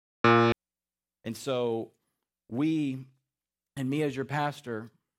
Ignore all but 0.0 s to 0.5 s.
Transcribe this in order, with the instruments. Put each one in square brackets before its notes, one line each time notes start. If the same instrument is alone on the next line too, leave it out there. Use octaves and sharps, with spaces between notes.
[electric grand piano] A#2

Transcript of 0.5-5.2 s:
And so, we, and me as your pastor,